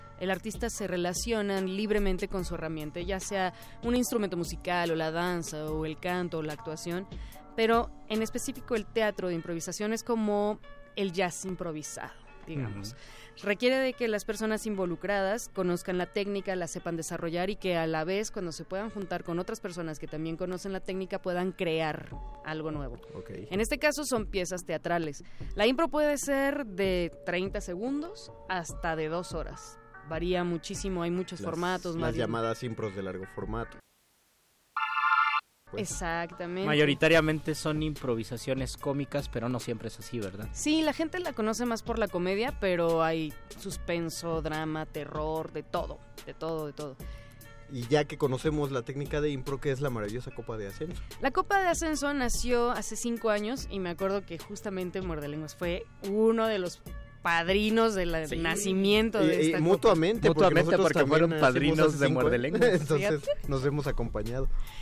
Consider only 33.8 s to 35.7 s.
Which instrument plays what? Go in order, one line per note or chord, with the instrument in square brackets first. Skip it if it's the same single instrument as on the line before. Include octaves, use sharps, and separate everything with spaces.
[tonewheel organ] A5 C6 D6 E6 F6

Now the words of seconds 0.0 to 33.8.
el artista se relaciona libremente con su herramienta, ya sea un instrumento musical o la danza o el canto o la actuación, pero en específico el teatro de improvisación es como el jazz improvisado, digamos. Requiere de que las personas involucradas conozcan la técnica, la sepan desarrollar y que a la vez cuando se puedan juntar con otras personas que también conocen la técnica puedan crear algo nuevo. En este caso son piezas teatrales. La impro puede ser de 30 segundos hasta de dos horas. Varía muchísimo, hay muchos Las- formatos. Las llamadas impros de largo formato.